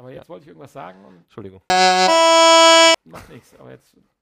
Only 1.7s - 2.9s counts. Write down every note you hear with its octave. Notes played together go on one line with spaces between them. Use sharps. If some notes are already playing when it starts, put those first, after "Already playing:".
Already playing: F#3
E4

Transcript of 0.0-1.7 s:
Aber jetzt wollte ich irgendwas sagen und Entschuldigung.